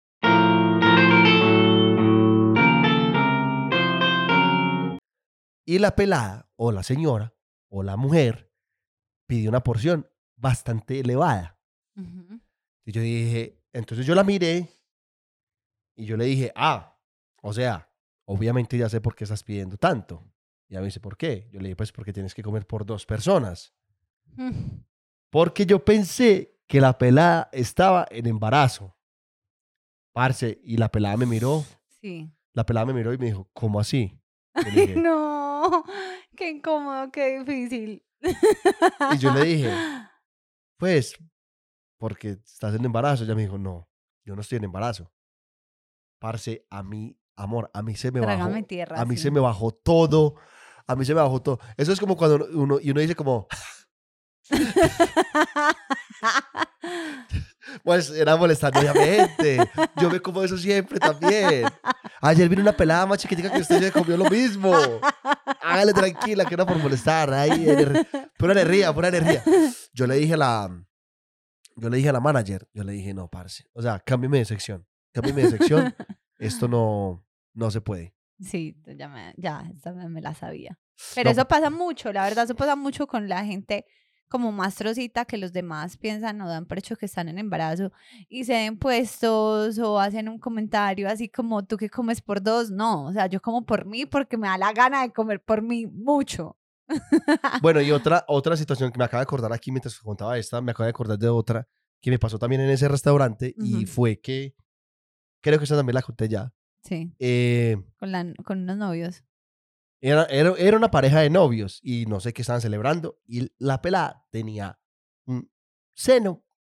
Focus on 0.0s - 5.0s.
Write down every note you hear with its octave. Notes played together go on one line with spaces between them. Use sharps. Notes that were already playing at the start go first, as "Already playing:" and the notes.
A2 F3 A#4
A2 F3 A#4
C5
A#4
A4
A2 F#3
A2 F#3
D#2 C#3 F3 A#4
A4
C#2 C3 A#4
C2 C3 F3 C5
C5
F2 C#3 F#3 A#4